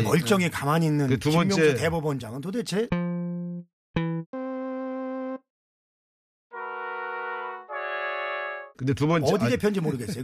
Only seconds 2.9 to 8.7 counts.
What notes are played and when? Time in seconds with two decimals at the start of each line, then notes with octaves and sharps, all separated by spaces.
2.92 F3
3.96 E3
4.33 C4
6.54 A3 F#4 A#4 B4
7.71 F#4 G#4 C#5 D5 E5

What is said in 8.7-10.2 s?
근데 두 번째 어디 아니, 대표인지 모르겠어요.